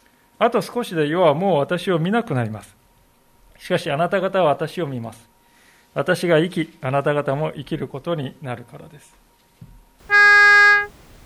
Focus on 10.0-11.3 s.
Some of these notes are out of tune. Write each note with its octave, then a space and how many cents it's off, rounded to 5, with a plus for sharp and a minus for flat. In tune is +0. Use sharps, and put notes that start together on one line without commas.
G#4 -20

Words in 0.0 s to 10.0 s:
あと少しで世はもう私を見なくなります。しかしあなた方は私を見ます。私が生き、あなた方も生きることになるからです。